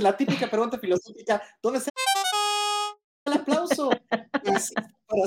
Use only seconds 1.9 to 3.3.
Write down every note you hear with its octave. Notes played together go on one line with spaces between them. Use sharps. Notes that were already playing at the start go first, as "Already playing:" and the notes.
C5
G5
G4
F#5
G#4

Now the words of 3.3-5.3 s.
el aplauso? para